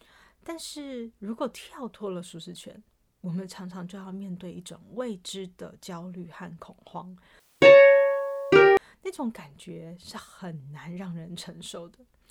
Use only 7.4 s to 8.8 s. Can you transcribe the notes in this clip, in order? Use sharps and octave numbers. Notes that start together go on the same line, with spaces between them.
C#5 A5 A#5
G4 A#4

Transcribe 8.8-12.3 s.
那种感觉是很难让人承受的。